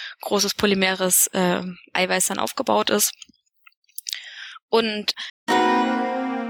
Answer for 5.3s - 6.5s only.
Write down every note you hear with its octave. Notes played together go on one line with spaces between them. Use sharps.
A#3 C4 D#4 F#4 B4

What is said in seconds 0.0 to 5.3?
großes polymeres äh, Eiweiß dann aufgebaut ist. Und